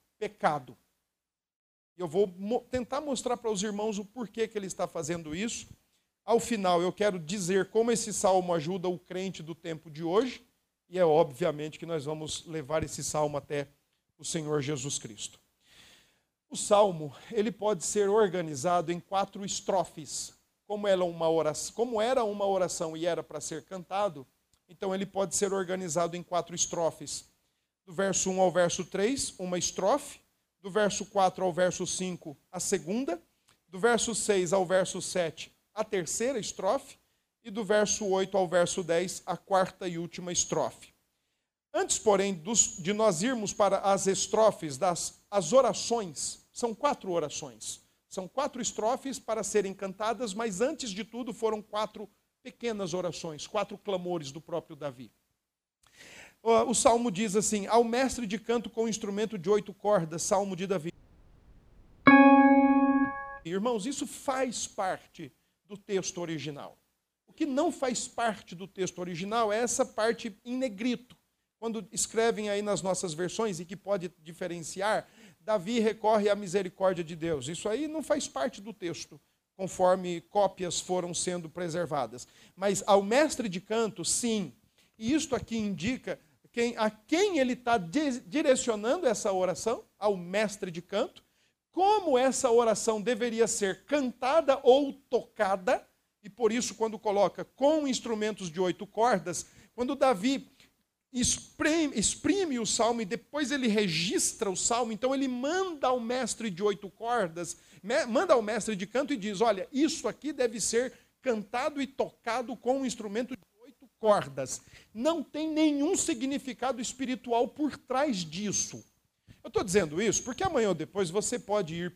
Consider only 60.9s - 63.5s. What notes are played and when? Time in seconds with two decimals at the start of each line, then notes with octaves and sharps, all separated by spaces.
62.07 C4 C#4 C#5 G#5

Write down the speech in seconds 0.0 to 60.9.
pecado. E eu vou tentar mostrar para os irmãos o porquê que ele está fazendo isso. Ao final, eu quero dizer como esse salmo ajuda o crente do tempo de hoje. E é obviamente que nós vamos levar esse salmo até o Senhor Jesus Cristo. O salmo, ele pode ser organizado em quatro estrofes. Como era uma oração, como era uma oração e era para ser cantado, então ele pode ser organizado em quatro estrofes. Do verso 1 ao verso 3, uma estrofe. Do verso 4 ao verso 5, a segunda. Do verso 6 ao verso 7, a terceira estrofe. E do verso 8 ao verso 10, a quarta e última estrofe. Antes, porém, dos, de nós irmos para as estrofes das as orações, são quatro orações. São quatro estrofes para serem cantadas, mas antes de tudo foram quatro pequenas orações, quatro clamores do próprio Davi. O salmo diz assim: Ao mestre de canto com instrumento de oito cordas, salmo de Davi.